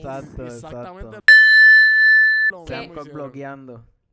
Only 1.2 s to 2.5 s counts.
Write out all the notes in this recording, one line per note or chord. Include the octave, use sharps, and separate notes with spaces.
A6